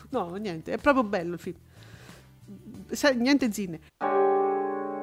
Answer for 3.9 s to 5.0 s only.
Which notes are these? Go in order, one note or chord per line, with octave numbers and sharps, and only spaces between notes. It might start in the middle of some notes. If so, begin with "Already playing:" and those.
D3 G#3 G4 C#5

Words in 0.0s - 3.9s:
No, niente, è proprio bello il film. Sai, niente zinne.